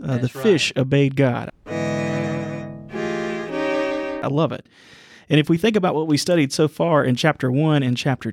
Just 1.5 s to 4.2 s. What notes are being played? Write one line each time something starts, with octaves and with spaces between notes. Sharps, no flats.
G#2 D3 E3 B3 D#5
E3 A3 F4 G4 G#4 D#5
C#4 D#4 G4 C#5